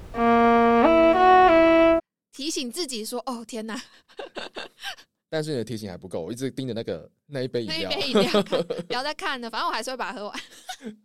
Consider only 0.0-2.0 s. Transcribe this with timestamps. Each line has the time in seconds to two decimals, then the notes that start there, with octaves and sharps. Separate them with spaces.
0.17 A#3
0.84 E4
1.16 F#4
1.48 E4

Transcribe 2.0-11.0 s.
提醒自己说：“哦天哪，但是你的提醒还不够，我一直盯着那个那一杯饮料，那一杯饮料不要再看了，反正我还是会把它喝完。